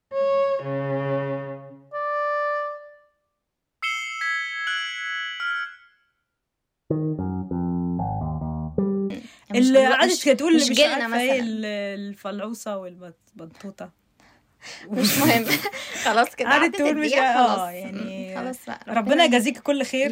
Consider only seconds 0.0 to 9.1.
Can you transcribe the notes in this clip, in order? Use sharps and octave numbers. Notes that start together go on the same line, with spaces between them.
C#5
C#3
D5
E6 C7 C#7 E7 G7
G#6 B6
F#6 D7 F#7
F6
D#3
F#2
F2
G#1
D#2
D#2
G3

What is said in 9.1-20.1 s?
يعني مش اللي قعدت تقول مش جيلنا عارفة إيه مثلا. ال- الفلعوصه والبطوطة. مش مهم. خلاص كده قعدت عدت تقول مش الدقيقة خلاص. يعني خلاص بقى ربنا يجازيك. كل خير.